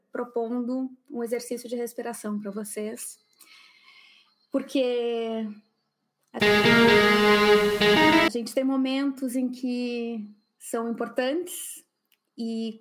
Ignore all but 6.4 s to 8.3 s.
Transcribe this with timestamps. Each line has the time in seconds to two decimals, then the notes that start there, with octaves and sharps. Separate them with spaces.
6.42 G#3
6.65 A#3
6.88 G#3
7.81 G#3
7.97 D#4
8.13 E4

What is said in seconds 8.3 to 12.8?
gente tem momentos em que são importantes e